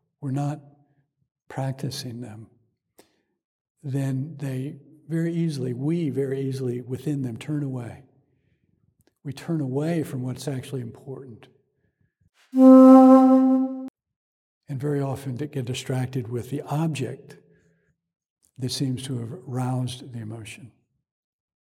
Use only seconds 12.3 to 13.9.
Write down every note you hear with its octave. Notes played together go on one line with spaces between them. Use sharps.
C4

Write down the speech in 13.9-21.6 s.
And very often get distracted with the object that seems to have roused the emotion.